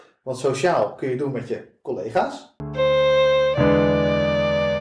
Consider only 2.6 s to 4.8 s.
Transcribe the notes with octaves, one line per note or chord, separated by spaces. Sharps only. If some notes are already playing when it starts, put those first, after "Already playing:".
Already playing: D2 D3 A3 G#4
C5
E2 D3 G#3 B3 D5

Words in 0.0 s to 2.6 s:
Want sociaal kun je doen met je collega's.